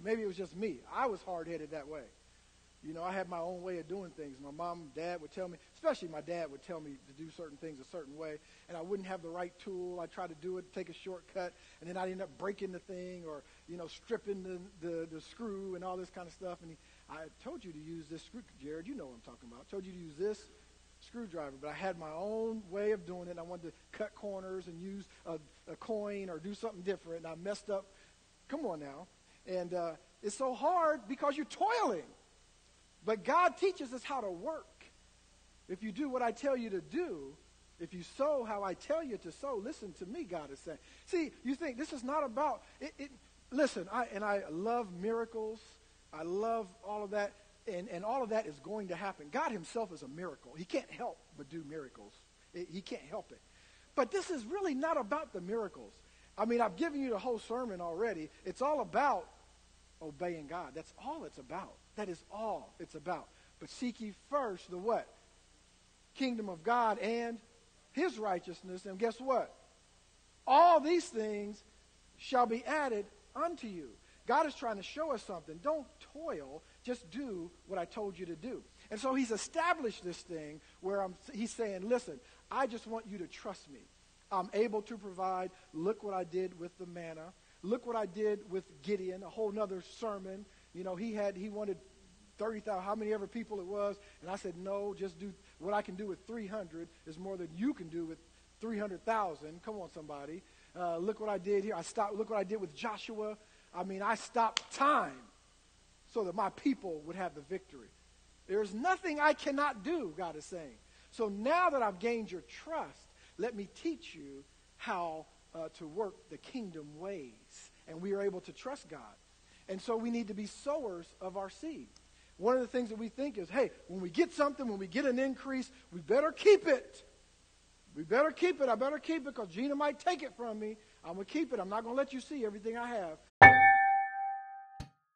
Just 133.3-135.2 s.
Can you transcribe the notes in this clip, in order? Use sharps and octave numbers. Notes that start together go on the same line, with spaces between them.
G5 A6 C#7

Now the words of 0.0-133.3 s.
Maybe it was just me. I was hard headed that way. You know, I had my own way of doing things. My mom and dad would tell me, especially my dad would tell me to do certain things a certain way, and I wouldn't have the right tool. I'd try to do it, take a shortcut, and then I'd end up breaking the thing or, you know, stripping the, the, the screw and all this kind of stuff. And he, I told you to use this screw, Jared. You know what I'm talking about. I told you to use this screwdriver, but I had my own way of doing it. and I wanted to cut corners and use a, a coin or do something different, and I messed up. Come on now. And uh, it's so hard because you're toiling. But God teaches us how to work. If you do what I tell you to do, if you sow how I tell you to sow, listen to me, God is saying. See, you think this is not about it. it listen, I and I love miracles. I love all of that and, and all of that is going to happen. God himself is a miracle. He can't help but do miracles. He can't help it. But this is really not about the miracles. I mean, I've given you the whole sermon already. It's all about obeying God. That's all it's about. That is all it's about. But seek ye first the what? Kingdom of God and his righteousness. And guess what? All these things shall be added unto you. God is trying to show us something. Don't toil just do what I told you to do. And so he's established this thing where I'm, he's saying, listen, I just want you to trust me. I'm able to provide. Look what I did with the manna. Look what I did with Gideon, a whole nother sermon. You know, he had he wanted 30,000, how many ever people it was. And I said, no, just do what I can do with 300 is more than you can do with 300,000. Come on, somebody. Uh, look what I did here. I stopped. Look what I did with Joshua. I mean, I stopped time so that my people would have the victory. There's nothing I cannot do, God is saying. So now that I've gained your trust, let me teach you how uh, to work the kingdom ways. And we are able to trust God. And so we need to be sowers of our seed. One of the things that we think is, hey, when we get something, when we get an increase, we better keep it. We better keep it. I better keep it because Gina might take it from me. I'm going to keep it. I'm not going to let you see everything I have.